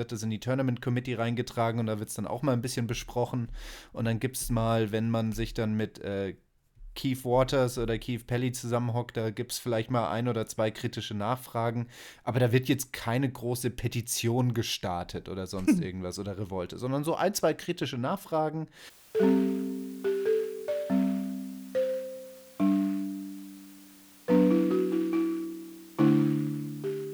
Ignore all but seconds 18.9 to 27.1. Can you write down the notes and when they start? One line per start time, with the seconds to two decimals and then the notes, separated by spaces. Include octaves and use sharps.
19.15 A4
19.19 G3 C4 G4
20.04 G4
20.26 A4
20.68 D5
20.90 G3 C4
21.75 C5
22.60 G3 D4
24.28 F#3 B3 D4 B4
24.51 E4
24.71 F#4
24.92 E4
25.13 E4
25.99 D3 A3 D4 E4
26.84 G4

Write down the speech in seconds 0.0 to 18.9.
wird es in die Tournament Committee reingetragen und da wird es dann auch mal ein bisschen besprochen. Und dann gibt es mal, wenn man sich dann mit äh, Keith Waters oder Keith Pelly zusammenhockt, da gibt es vielleicht mal ein oder zwei kritische Nachfragen, aber da wird jetzt keine große Petition gestartet oder sonst irgendwas oder Revolte, sondern so ein, zwei kritische Nachfragen.